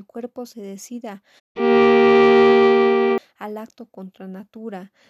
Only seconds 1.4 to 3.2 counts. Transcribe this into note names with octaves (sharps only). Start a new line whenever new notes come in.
A#3 G4